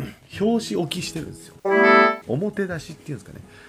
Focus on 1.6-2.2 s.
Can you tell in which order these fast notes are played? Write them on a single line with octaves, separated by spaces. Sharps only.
G3 E4 A3 B3 A4